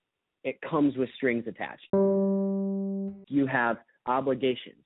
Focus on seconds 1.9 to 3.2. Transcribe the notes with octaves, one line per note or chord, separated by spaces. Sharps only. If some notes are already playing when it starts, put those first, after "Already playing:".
G3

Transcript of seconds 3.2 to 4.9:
You have obligations.